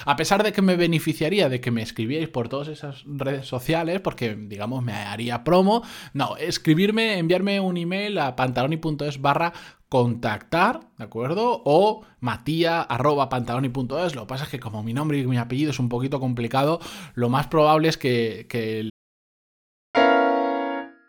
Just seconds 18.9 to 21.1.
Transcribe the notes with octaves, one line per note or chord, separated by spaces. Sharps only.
B3 C#4 E4 A#4 F5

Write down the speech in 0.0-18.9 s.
A pesar de que me beneficiaría de que me escribierais por todas esas redes sociales, porque digamos me haría promo, no, escribirme, enviarme un email a pantaloni.es barra contactar, ¿de acuerdo? O matia.pantaloni.es. Lo que pasa es que como mi nombre y mi apellido es un poquito complicado, lo más probable es que,